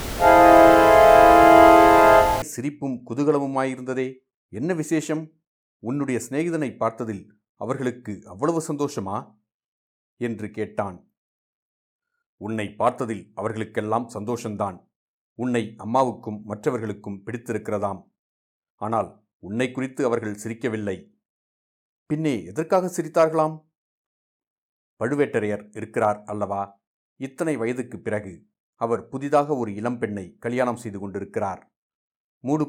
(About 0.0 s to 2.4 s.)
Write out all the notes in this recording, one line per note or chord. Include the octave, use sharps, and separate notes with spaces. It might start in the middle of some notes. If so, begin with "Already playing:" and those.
E4 G#4 A4 C5 D#5 F5